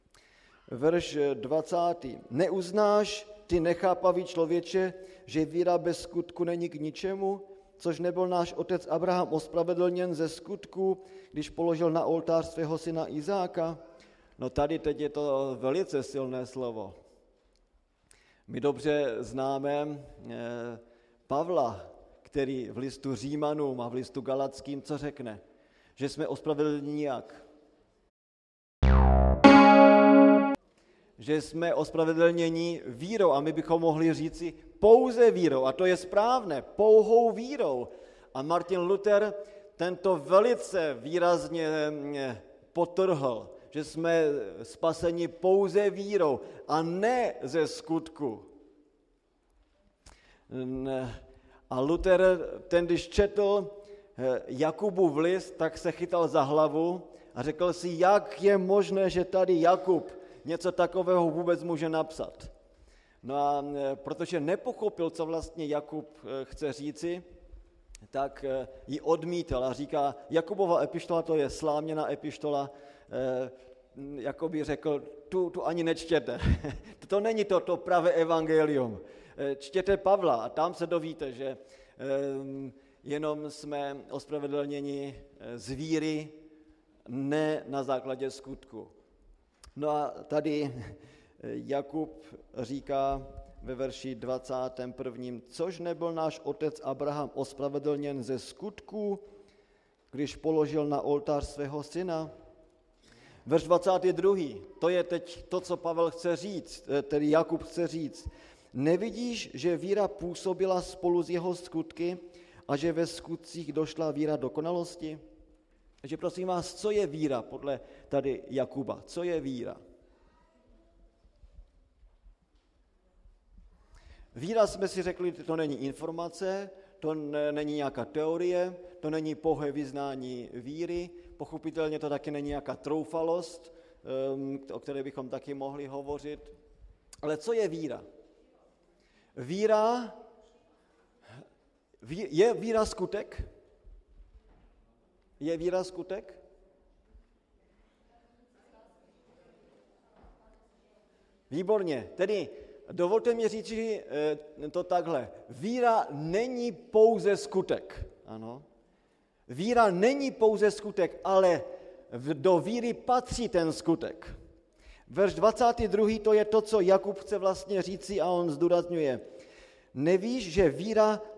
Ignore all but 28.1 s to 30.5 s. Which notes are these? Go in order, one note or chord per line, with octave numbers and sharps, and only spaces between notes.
C2
G#3 C#4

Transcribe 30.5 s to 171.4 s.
Že jsme ospravedlněni vírou a my bychom mohli říci pouze vírou a to je správné, pouhou vírou. A Martin Luther tento velice výrazně eh, potrhl, že jsme spaseni pouze vírou a ne ze skutku. A Luther ten, když četl Eh, Jakubův list, tak se chytal za hlavu a řekl si, jak je možné, že tady Jakub něco takového vůbec může napsat. No a eh, protože nepochopil, co vlastně Jakub eh, chce říci, tak ji odmítal a říká, Jakubova epištola to je sláměná epištola, jako by řekl, tu, tu ani nečtěte. to není to, to pravé evangelium. Čtěte Pavla a tam se dovíte, že jenom jsme ospravedlněni z víry, ne na základě skutku. No a tady Jakub říká ve verši 21. Což nebyl náš otec Abraham ospravedlněn ze skutku, když položil na oltář svého syna? Verš 22. To je teď to, co Pavel chce říct, eh, tedy Jakub chce říct. Nevidíš, že víra působila spolu s jeho skutky, a že ve skutcích došla víra dokonalosti? Takže prosím vás, co je víra podle tady Jakuba? Co je víra? Víra jsme si řekli, to není informace, to není nějaká teorie, to není pohé vyznání víry, pochopitelně to taky není nějaká troufalost, ehm, o které bychom taky mohli hovořit. Ale co je víra? Víra je víra skutek? Je víra skutek? Výborně. Tedy dovolte mi říct eh, to takhle. Víra není pouze skutek. Ano. Víra není pouze skutek, ale do víry patří ten skutek. Verš 22. to je to, co Jakub chce vlastně říci a on zdůrazňuje. Nevíš, že víra